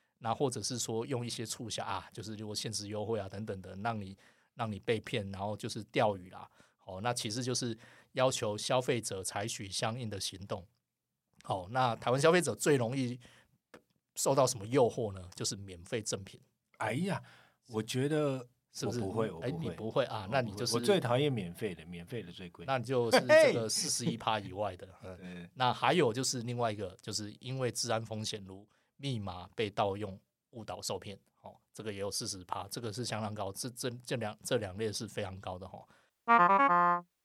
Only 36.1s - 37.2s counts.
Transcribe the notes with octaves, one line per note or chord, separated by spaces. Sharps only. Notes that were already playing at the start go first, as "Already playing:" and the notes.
A#3
F3
G3
C#4
F3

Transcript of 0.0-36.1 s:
那或者是说用一些促销啊，就是如果限时优惠啊等等的，让你让你被骗，然后就是钓鱼啦。哦，那其实就是要求消费者采取相应的行动。好，那台湾消费者最容易受到什么诱惑呢？就是免费赠品，哎呀，我觉得是不是？不会，哎，你不会啊？那你就是我最讨厌免费的，免费的最贵。那你就是这个四十一趴以外的。嗯，嗯，那还有就是另外一个，就是因为治安风险如密码被盗用、误导受骗，哦，这个也有四十趴，这个是相当高。这这这两这两列是非常高的哈、哦。